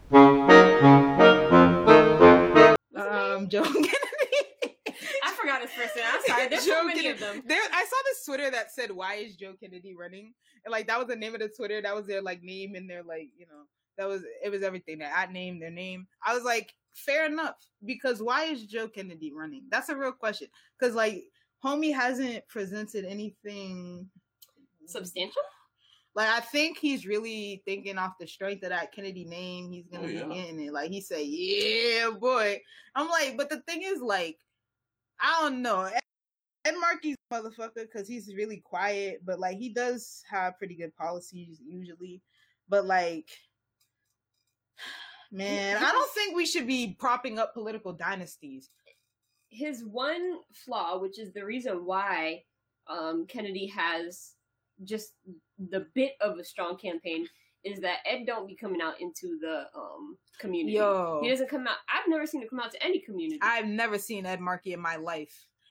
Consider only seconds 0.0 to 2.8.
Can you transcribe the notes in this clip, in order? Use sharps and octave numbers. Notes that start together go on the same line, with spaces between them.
C#3
F#3 A#3 D#4 A#4
C#3
F#3 A#3 D#4 A#4
F2
D#3 A3 D#4
F2
D#3 A3 D#4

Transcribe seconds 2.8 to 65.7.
um, Joe I forgot his first name. I'm sorry. There's Joe so many Kennedy. of them. There, I saw this Twitter that said, "Why is Joe Kennedy running?" And like that was the name of the Twitter. That was their like name and their like you know that was it was everything. Their at name, their name. I was like, fair enough because why is Joe Kennedy running? That's a real question. Because like homie hasn't presented anything substantial. Like I think he's really thinking off the strength of that Kennedy name, he's gonna oh, yeah. be getting it. Like he said, "Yeah, boy." I'm like, but the thing is, like, I don't know. Ed Markey's motherfucker because he's really quiet, but like he does have pretty good policies usually. But like, man, I don't think we should be propping up political dynasties. His one flaw, which is the reason why um, Kennedy has just the bit of a strong campaign, is that Ed don't be coming out into the um community. Yo. He doesn't come out. I've never seen him come out to any community. I've never seen Ed Markey in my life.